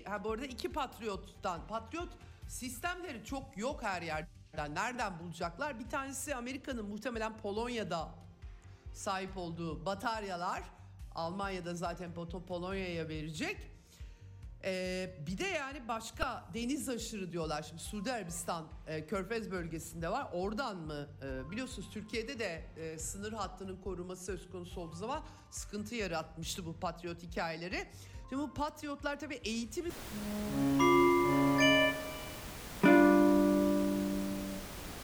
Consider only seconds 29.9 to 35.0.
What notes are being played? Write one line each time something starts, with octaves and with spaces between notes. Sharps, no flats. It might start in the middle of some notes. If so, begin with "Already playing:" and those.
G#3
C#3
F4 B5 D6 C7
C#3 D5
D#5 A6 D7 F#7
G3 D4 F4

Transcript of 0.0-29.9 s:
ha bu arada iki patriottan patriot sistemleri çok yok her yerden. Nereden bulacaklar? Bir tanesi Amerika'nın muhtemelen Polonya'da sahip olduğu bataryalar. Almanya'da zaten Pol- Polonya'ya verecek. Ee, bir de yani başka deniz aşırı diyorlar. Şimdi Suudi Arabistan e, Körfez bölgesinde var. Oradan mı? E, biliyorsunuz Türkiye'de de e, sınır hattının koruması söz konusu olduğu zaman sıkıntı yaratmıştı bu patriot hikayeleri. Şimdi bu patriotlar tabii eğitimi